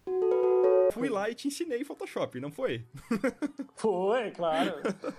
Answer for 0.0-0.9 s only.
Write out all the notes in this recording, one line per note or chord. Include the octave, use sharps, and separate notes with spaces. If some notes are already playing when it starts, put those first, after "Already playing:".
F#4
A4
B4
F#4 A4
A4 C#5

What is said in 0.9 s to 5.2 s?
fui lá e te ensinei Photoshop, não foi? Foi, claro.